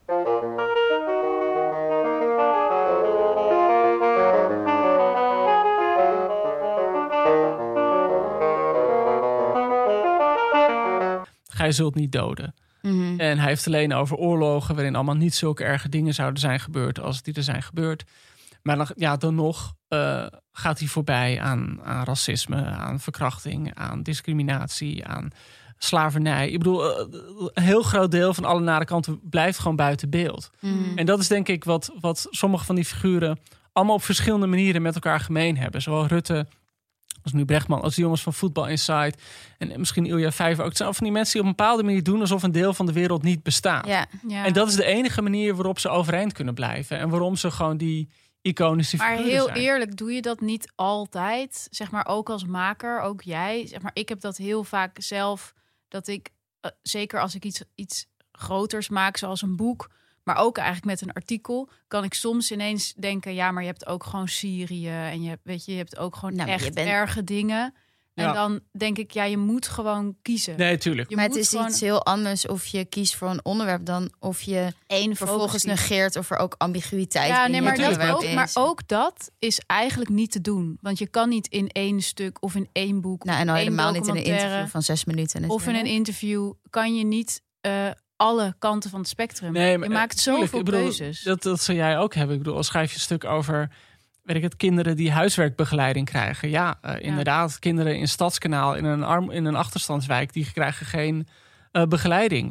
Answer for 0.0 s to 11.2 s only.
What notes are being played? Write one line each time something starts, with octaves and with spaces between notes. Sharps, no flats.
F3
A#2
A#2
A#4
A#4
D#4
F#4
D#3
F#4
D#3
D#3
D#4
A#3
A#3
D4
G#4
F#3
F2
G#3
F2
G#3
F4
A#3
F4
A#3
F#3
G#2
G#2
D4
F#3
B3
B3
F#3
G#4
G#4
F4
F#3
G#3
G#3
D3
G#3
F#3
D4
D4
D#3
A#2
A#2
D4
F#3
D#2
G#3
D#3
D#2
B2
A#3
B2
B2
A#2
B3
B3
G#3
F4
D4
A#4
D4
A#3
F#3
F#3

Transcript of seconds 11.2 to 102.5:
Gij zult niet doden. Mhm. En hij heeft alleen over oorlogen waarin allemaal niet zulke erge dingen zouden zijn gebeurd als die er zijn gebeurd. Maar dan, ja, dan nog eh, gaat hij voorbij aan, aan racisme, aan verkrachting, aan discriminatie, aan slavernij. Ik bedoel, eh, een heel groot deel van alle nare kanten blijft gewoon buiten beeld. Mm. En dat is denk ik wat, wat sommige van die figuren allemaal op verschillende manieren met elkaar gemeen hebben. Zowel Rutte als nu Brechtman, als die jongens van Voetbal Insight en misschien Ilja Vijver ook. Het zijn van die mensen die op een bepaalde manier doen alsof een deel van de wereld niet bestaat. Ja, Ja. En dat is de enige manier waarop ze overeind kunnen blijven. En waarom ze gewoon die iconische Maar figuren heel zijn. eerlijk, doe je dat niet altijd? Zeg maar ook als maker, ook jij. Zeg maar, ik heb dat heel vaak zelf. Dat ik, eh, zeker als ik iets, iets groters maak, zoals een boek. Maar ook eigenlijk met een artikel, kan ik soms ineens denken: ja, maar je hebt ook gewoon Syrië. En je, hebt- weet je, je hebt ook gewoon Nou, je echt bent- erge dingen. En Ja. dan denk ik, ja, je moet gewoon kiezen. Nee, tuurlijk. Je maar het is gewoon iets heel anders of je kiest voor een onderwerp dan of je één vervolgens negeert of er ook ambiguïteit Ja, in nee, maar, dat ook, maar is. ook dat is eigenlijk niet te doen. Want je kan niet in één stuk of in één boek. Nou, en al één helemaal niet in een interview van zes minuten. Of in een interview kan je niet eh, alle kanten van het spectrum. Nee, maar, je maakt eh, tuurlijk, zoveel bedoel, keuzes. Dat, dat zou jij ook hebben. Ik bedoel, als schrijf je een stuk over weet ik het, kinderen die huiswerkbegeleiding krijgen. Ja, eh, inderdaad, kinderen in Stadskanaal in een, arm, in een achterstandswijk, die krijgen geen eh, begeleiding.